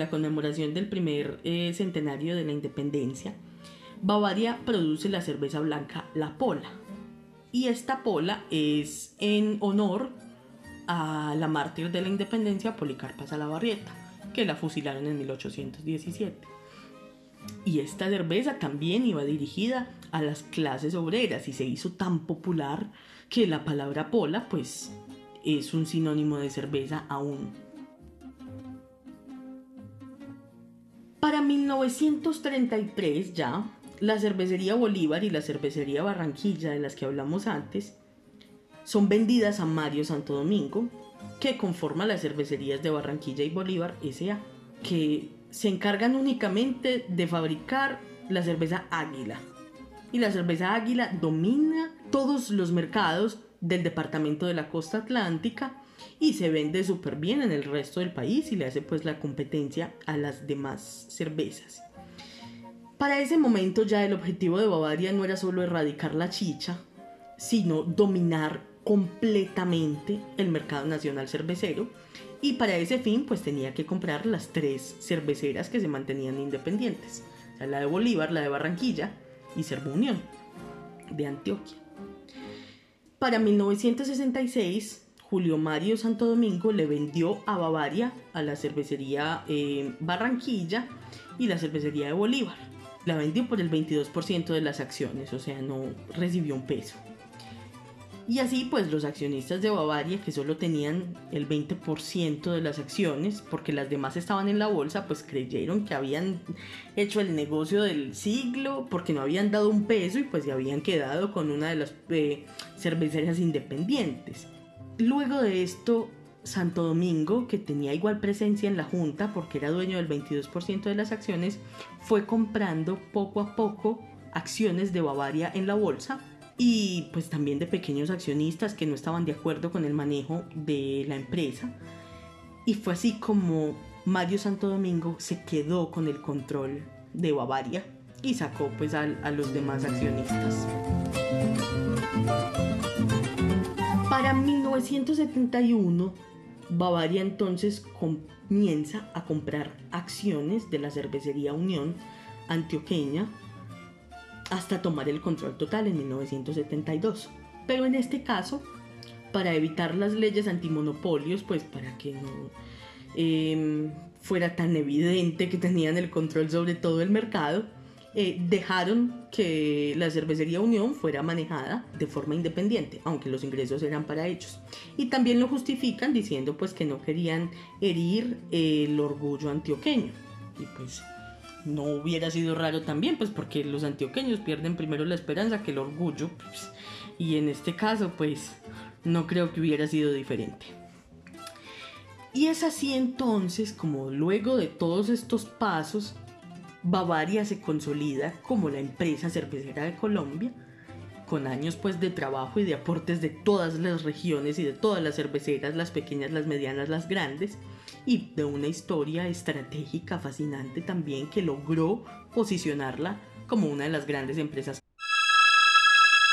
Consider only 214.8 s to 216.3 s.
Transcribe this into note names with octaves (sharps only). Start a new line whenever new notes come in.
E6 G#6